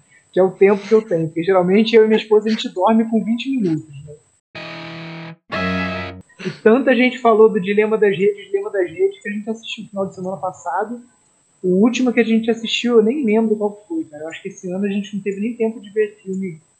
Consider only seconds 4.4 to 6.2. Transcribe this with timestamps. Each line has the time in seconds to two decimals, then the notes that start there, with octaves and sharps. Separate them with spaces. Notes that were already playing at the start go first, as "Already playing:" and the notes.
4.55 E3 D#5
5.52 F#2 F4 A#4 D#5 E5 G#5